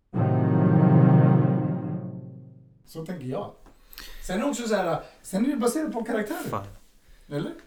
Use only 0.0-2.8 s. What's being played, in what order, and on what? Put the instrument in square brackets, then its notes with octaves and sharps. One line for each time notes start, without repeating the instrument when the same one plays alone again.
[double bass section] A2 C3 D#3 F3 F#3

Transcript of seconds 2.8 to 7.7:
Så tänker jag. Sen är det också så här, sen är det baserat på karaktärer. Fan. Eller?